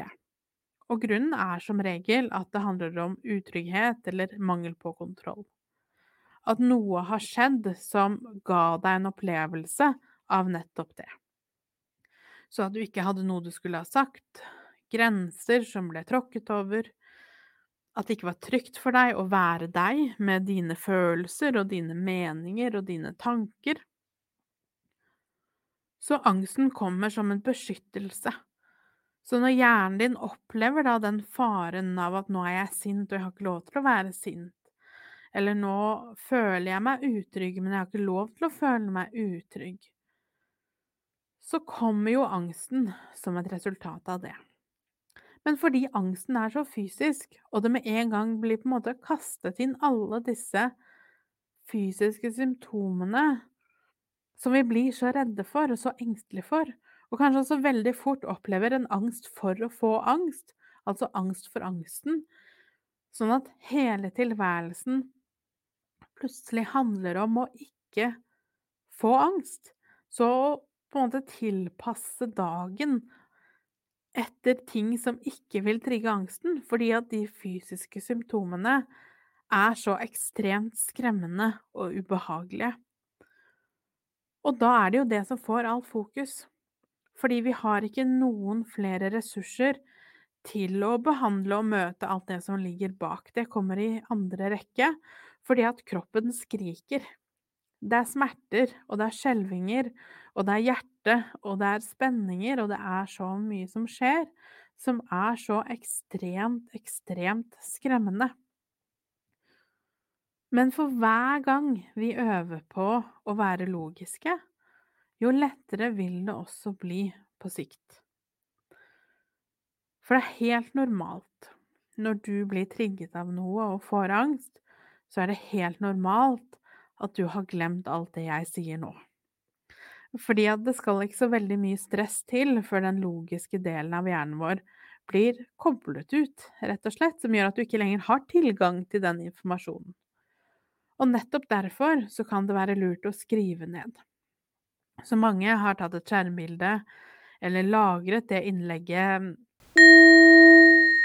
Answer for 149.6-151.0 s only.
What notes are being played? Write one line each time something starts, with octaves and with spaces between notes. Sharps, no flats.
E4 A#6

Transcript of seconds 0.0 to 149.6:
det. Og grunnen er som regel at det handler om utrygghet eller mangel på kontroll. At noe har skjedd som ga deg en opplevelse av nettopp det. Så at du ikke hadde noe du skulle ha sagt, grenser som ble tråkket over, at det ikke var trygt for deg å være deg med dine følelser og dine meninger og dine tanker. Så angsten kommer som en beskyttelse så når hjernen din opplever da den faren av at nå er jeg sint, og jeg har ikke lov til å være sint, eller nå føler jeg meg utrygg, men jeg har ikke lov til å føle meg utrygg, så kommer jo angsten som et resultat av det. Men fordi angsten er så fysisk, og det med en gang blir på en måte kastet inn alle disse fysiske symptomene som vi blir så redde for og så engstelige for, og kanskje også veldig fort opplever en angst for å få angst, altså angst for angsten, sånn at hele tilværelsen plutselig handler om å ikke få angst. Så på en måte tilpasse dagen etter ting som ikke vil trigge angsten, fordi at de fysiske symptomene er så ekstremt skremmende og ubehagelige. Og da er det jo det som får alt fokus. Fordi vi har ikke noen flere ressurser til å behandle og møte alt det som ligger bak. Det kommer i andre rekke, fordi at kroppen skriker. Det er smerter, og det er skjelvinger, og det er hjerte, og det er spenninger, og det er så mye som skjer, som er så ekstremt, ekstremt skremmende. Men for hver gang vi øver på å være logiske, jo lettere vil det også bli på sikt. For det er helt normalt når du blir trigget av noe og får angst, så er det helt normalt at du har glemt alt det jeg sier nå. Fordi at det skal ikke så veldig mye stress til før den logiske delen av hjernen vår blir koblet ut, rett og slett, som gjør at du ikke lenger har tilgang til den informasjonen. Og nettopp derfor så kan det være lurt å skrive ned. Så mange har tatt et skjermbilde eller lagret det innlegget